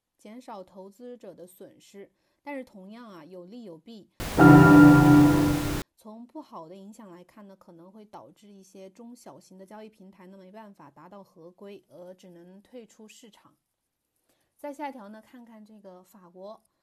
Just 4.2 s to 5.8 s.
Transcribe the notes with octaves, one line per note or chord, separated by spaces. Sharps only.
F#1 C2 G2 E3 F#5 F6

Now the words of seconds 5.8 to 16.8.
从不好的影响来看呢，可能会导致一些中小型的交易平台呢没办法达到合规，而只能退出市场。再下一条呢，看看这个法国，